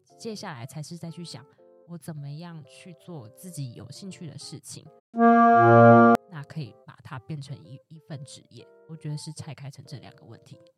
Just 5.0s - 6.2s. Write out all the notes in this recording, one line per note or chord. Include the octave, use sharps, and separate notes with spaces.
A#3
A#2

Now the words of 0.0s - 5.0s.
接下来才是再去想。我怎么样去做自己有兴趣的事情？